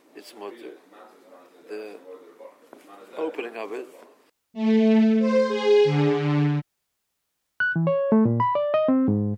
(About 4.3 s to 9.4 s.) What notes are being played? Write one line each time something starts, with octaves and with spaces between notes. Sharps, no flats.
A3
C5
G#4
D3
F#6
E3
C#5
A3
A#2
B5
D5
D#5
C4
G#2